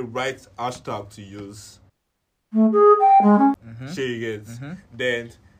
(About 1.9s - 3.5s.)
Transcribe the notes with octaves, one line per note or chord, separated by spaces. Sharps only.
A3
G#4
G5
G#3
C#4